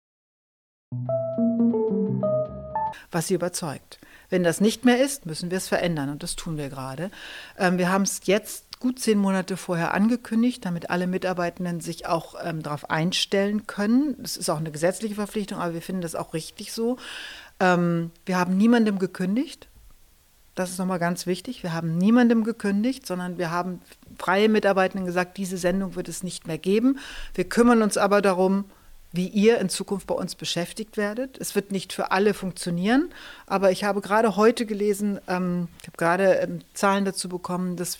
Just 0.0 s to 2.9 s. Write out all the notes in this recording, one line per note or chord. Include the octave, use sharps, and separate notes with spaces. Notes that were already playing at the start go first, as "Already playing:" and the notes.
B2
E5
A#3
A#3
A4
G3
C3
D#5
C#2
A5